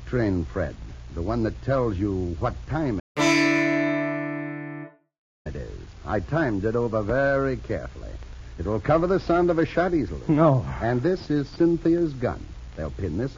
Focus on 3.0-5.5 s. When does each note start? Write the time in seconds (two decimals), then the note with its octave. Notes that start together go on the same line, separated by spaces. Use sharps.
3.17 D3 D4 E4